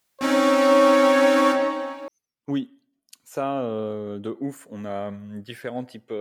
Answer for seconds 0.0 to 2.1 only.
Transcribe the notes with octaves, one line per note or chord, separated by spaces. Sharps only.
C4 C#4 D#4 C#5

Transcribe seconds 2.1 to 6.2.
Oui, ça, de ouf, on a différents types.